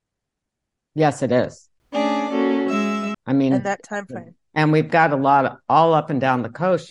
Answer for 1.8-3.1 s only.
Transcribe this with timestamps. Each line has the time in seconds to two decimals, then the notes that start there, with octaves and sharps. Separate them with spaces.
1.93 A3 C#4 D4 G#4 D5
2.30 A#3 C#4 F#4 A4
2.68 G#3 E5 E6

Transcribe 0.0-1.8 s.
Yes, it is.